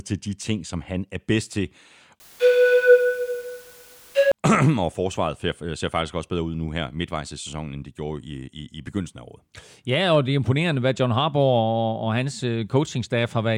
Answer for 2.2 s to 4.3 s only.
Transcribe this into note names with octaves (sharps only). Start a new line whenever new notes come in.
B4
C#5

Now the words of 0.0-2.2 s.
til de ting, som han er bedst til.